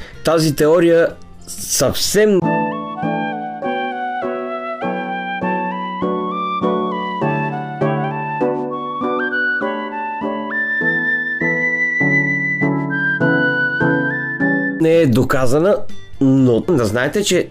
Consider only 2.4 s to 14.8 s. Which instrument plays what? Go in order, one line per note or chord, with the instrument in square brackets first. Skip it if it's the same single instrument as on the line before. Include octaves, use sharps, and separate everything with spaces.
[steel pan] E3 A3 D4 [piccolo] A5
[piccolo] C#6
F#5
[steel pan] E3 A3 D4 [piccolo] G5
[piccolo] F#5
[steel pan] B3 F#4 C#5 [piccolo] G5
[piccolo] F#5
[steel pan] B3 F#4 C#5 [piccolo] E5
[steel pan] F#3 B3 E4 A4 C#5 [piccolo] G5
[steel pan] F#3 B3 E4 A4 C#5 [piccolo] A5
[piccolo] B5
[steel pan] F#3 A3 D4 F#4 B4 [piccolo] C#6
[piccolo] D6
[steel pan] F#3 A3 D4 F#4 B4 [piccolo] C#6
[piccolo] B5
[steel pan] D3 A3 E4 G4 C#5 [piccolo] A5
[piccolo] F#5
[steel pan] D3 A3 E4 G4 C#5 [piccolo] G5
[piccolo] F#5
G5
A5
[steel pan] B3 D4 F#4 B4
[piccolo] C#6
[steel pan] B3 D4 F#4 B4 [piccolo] D6
[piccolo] G6
F#6
[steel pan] A3 D4 G4 C#5 [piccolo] B5
[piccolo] A5
[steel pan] A3 D4 G4 C#5 [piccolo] B5
[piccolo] A6
[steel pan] E3 B3 E4 A4
[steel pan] E3 B3 E4 A4 [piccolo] B6
[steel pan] D3 F#3 C#4 E4 A4
D3 F#3 C#4 E4 A4
[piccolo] G6
[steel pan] C#3 E3 B3 E4 A4 [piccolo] F#6
[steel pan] C#3 E3 B3 E4 A4 [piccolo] G6
[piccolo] A6
[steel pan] E3 G3 C#4 [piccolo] A6